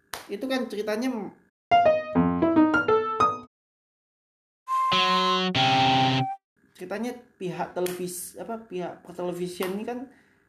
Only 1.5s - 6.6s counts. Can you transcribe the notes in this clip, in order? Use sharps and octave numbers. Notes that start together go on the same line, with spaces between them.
F5
D#5
F2
E4
D#4
F6
A4
D#6
C6
F#3
C3 C#4 G5